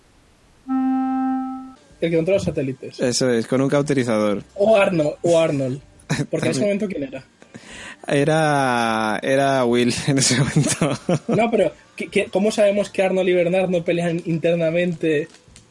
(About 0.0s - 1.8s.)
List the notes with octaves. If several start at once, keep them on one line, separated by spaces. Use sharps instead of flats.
C4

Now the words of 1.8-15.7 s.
El que controla los satélites. Eso es, con un cauterizador. O Arnold. O Arnold. Porque en ese momento, ¿quién era? Era, era Will en ese momento. No, pero ¿qué- qué- ¿cómo sabemos que Arnold y Bernard no pelean internamente